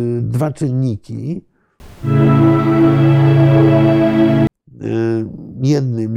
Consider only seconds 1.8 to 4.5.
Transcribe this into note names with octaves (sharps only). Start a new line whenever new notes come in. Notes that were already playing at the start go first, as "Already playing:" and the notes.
A2 C#3 E4 E5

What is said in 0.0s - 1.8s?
dwa czynniki.